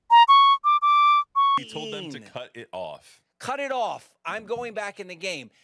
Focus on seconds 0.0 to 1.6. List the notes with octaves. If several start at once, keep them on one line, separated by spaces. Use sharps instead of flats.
A#5
C#6
D6
D6
C#6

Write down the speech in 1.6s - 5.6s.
He told them to cut it off. Cut it off. I'm going back in the game.